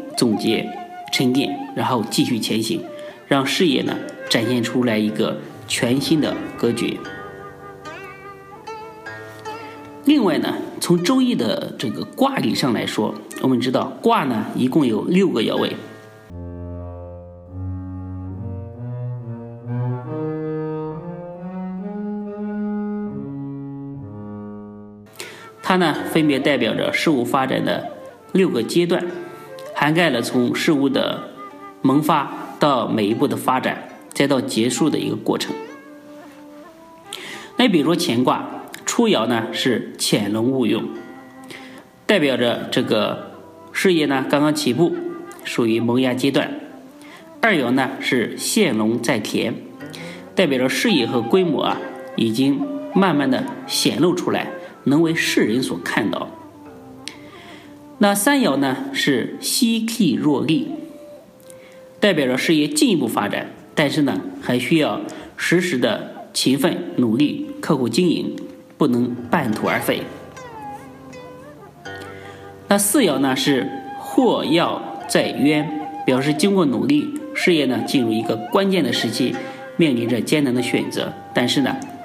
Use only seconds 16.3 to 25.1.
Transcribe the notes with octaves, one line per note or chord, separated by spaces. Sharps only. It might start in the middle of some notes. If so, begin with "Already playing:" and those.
Already playing: F2
F#2
A#2
B2
A#2
B2
D#3
F3
F#3
G#3
G#3
C#3
G#2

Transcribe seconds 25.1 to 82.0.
它呢分别代表着事物发展的六个阶段，涵盖了从事物的萌发到每一步的发展，再到结束的一个过程。那比如说乾卦。初爻呢是潜龙勿用，代表着这个事业呢刚刚起步，属于萌芽阶段。二爻呢是现龙在田，代表着事业和规模啊已经慢慢的显露出来，能为世人所看到。那三爻呢是息替若厉，代表着事业进一步发展，但是呢还需要时时的勤奋努力，刻苦经营。不能半途而废。那四爻呢是祸要在渊，表示经过努力，事业呢进入一个关键的时期，面临着艰难的选择，但是呢